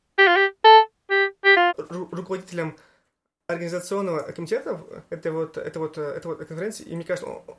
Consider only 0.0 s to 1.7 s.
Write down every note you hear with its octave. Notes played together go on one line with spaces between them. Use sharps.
G4
F4
G4
A4
G4
G4
F4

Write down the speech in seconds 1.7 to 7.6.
руководителем организационного комитета это вот, это вот, это вот конференции, и мне кажется, он,